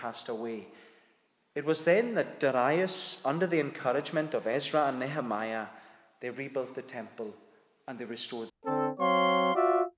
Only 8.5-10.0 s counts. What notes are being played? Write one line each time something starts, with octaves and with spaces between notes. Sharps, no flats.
D3 C4 A4
F#3 C4 C#5 F5 C6
F4 F#4 D5 E5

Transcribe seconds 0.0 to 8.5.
passed away, it was then that Darius, under the encouragement of Ezra and Nehemiah, they rebuilt the temple and they restored